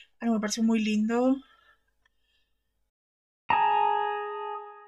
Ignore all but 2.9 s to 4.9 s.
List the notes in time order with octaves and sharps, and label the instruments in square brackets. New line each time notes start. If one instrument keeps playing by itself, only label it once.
[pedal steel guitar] G#4 A5 A#5